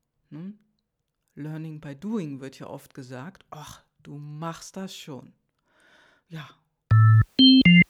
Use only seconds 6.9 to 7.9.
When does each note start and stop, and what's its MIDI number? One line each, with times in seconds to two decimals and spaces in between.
6.91 7.21 45
7.39 7.61 60
7.66 7.82 53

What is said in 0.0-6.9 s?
hm? Learning by Doing wird ja oft gesagt, ach, du machst das schon. Ja,